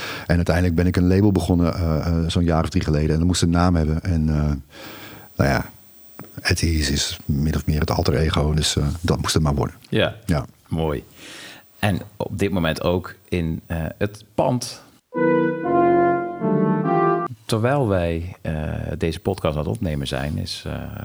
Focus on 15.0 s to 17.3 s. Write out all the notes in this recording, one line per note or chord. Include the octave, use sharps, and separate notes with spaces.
D#3 F#3 B3 E4 A#4 B4
F#1 F4
D3 D#3 F#3 G3 A3
E3 C#4 F4 G4